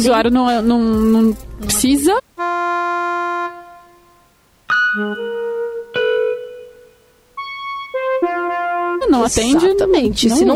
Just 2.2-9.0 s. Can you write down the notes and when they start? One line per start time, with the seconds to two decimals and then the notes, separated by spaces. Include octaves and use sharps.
2.38 F4
4.70 D#6 F#6
4.94 G#3
5.16 A#4
5.96 A4 B4
7.37 C#6
7.94 C5
8.22 F4
8.49 F4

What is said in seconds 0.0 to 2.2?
o usuário não, não, não precisa,